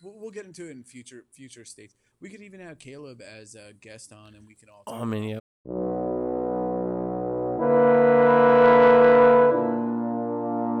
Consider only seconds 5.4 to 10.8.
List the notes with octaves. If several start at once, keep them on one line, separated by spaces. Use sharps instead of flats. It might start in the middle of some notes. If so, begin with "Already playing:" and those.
B1 B2 F#3
D3 A#3 E4 B4
A#2 A#3 D4